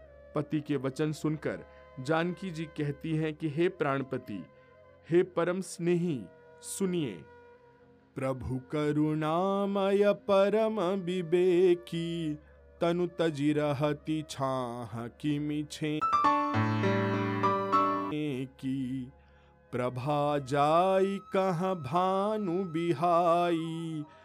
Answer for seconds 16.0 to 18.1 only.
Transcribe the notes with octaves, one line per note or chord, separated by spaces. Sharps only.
E6
D6
D4 A5 C#6
A2
G3
D4
G3 B5 D6
D4 C#6 E6